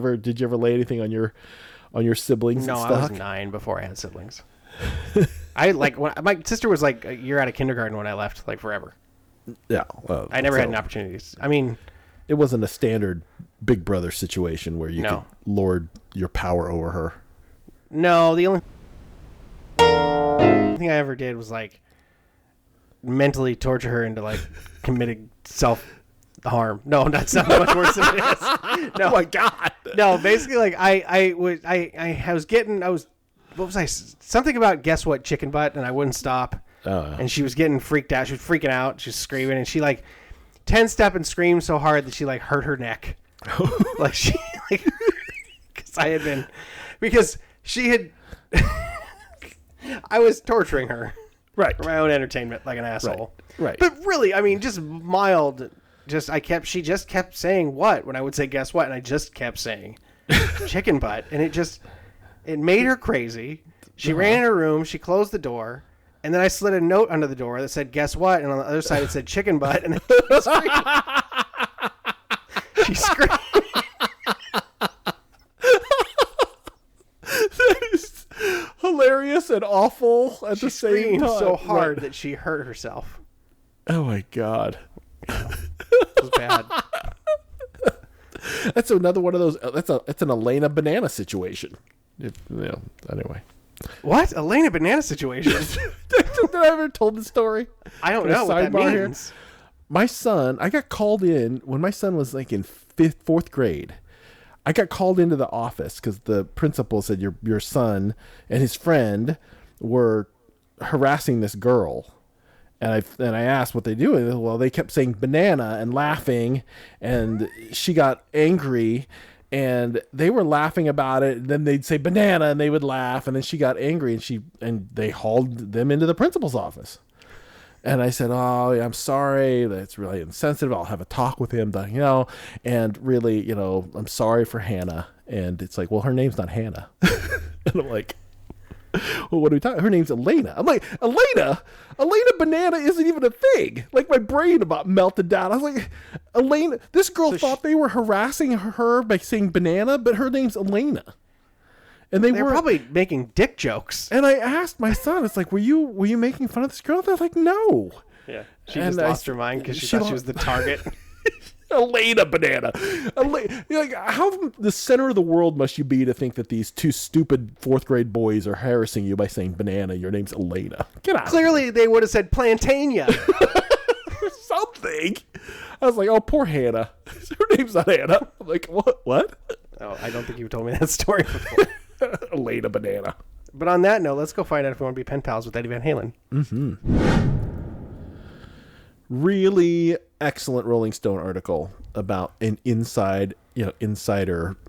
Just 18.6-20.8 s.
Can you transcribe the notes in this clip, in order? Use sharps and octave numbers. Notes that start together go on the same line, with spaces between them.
E2 D3 D4 A#4 F5
G#2 C3 D#4 F4 E5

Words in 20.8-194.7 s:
thing I ever did was like mentally torture her into like committing self harm. No, that's not much worse than it is. No, oh my god no. Basically, like I, I was, I, I was getting, I was, what was I? Something about guess what chicken butt, and I wouldn't stop. Oh. And she was getting freaked out. She was freaking out. She was screaming, and she like ten step and screamed so hard that she like hurt her neck. like she, like, because I had been, because she had. I was torturing her right for my own entertainment, like an asshole. right. But really, I mean, just mild. Just I kept. She just kept saying what when I would say guess what, and I just kept saying chicken butt, and it just it made her crazy. She uh-huh. ran in her room. She closed the door. And then I slid a note under the door that said "Guess what?" and on the other side it said "Chicken butt." And she screamed. Hilarious and awful at She the same time so hard Right. that she hurt herself. oh my god It was bad. that's another one of those uh, that's a that's an elena banana situation if, you know, anyway what Elena banana situation? did i ever told the story I don't I know what that sidebar here? means. my son i got called in when my son was like in fifth fourth grade i got called into the office because the principal said your your son and his friend were harassing this girl and I and I asked what they do, well, they kept saying banana and laughing, and she got angry, and they were laughing about it. And then they'd say banana, and they would laugh, and then she got angry, and she and they hauled them into the principal's office. And I said, "Oh, I'm sorry. That's really insensitive. I'll have a talk with him, you know. And really, you know, I'm sorry for Hannah." And it's like, "Well, her name's not Hannah." and I'm like, "Well, what are we talking? Her name's Elena." I'm like, "Elena, Elena Banana isn't even a thing." Like my brain about melted down. I was like, "Elena, this girl thought they were harassing her by saying banana, but her name's Elena." And they, They're were probably making dick jokes. and I asked my son, "It's like, were you were you making fun of this girl?" They're like, "No." Yeah, she And just I lost her mind because she, she thought she was the target. Elena banana. Elena, you're like, how the center of the world must you be to think that these two stupid fourth grade boys are harassing you by saying banana? Your name's Elena. Get out. Clearly, they would have said Plantania. something. I was like, oh, poor Hannah. Her name's not Hannah. I'm like, what? What? oh, I don't think you've told me that story before. Elena banana. But on that note, let's go find out if we want to be pen pals with Eddie Van Halen. Mm-hmm. Really excellent Rolling Stone article about an inside, you know, insider